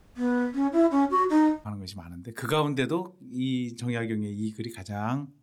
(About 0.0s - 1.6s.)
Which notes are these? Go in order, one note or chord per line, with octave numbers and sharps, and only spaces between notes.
B3
C#4
E4
C#4
F#4
D#4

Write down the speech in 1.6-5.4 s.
하는 것이 많은데 그 가운데도 이 정약용의 이 글이 가장